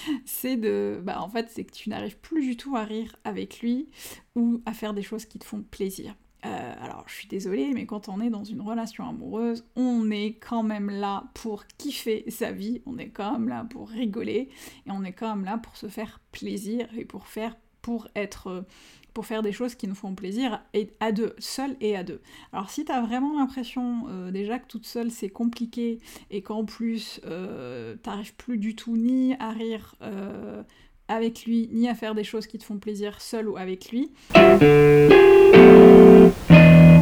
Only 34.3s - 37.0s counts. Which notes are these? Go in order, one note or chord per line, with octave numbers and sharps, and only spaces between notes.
G3 F4 F#4 E5
D3
F4 G4 G#4
F#3 A3 B3 F4 G4 A4
E2 D4 D#5